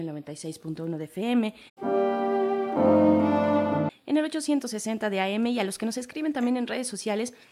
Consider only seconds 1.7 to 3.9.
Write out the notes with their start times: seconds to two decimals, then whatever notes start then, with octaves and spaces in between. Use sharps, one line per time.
1.81 G3 A#3 D4 G4
2.76 G2 F3 A3 C4 D#4 F4
3.23 D4
3.71 D#3 A3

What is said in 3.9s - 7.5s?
en el 860 de AM y a los que nos escriben también en redes sociales.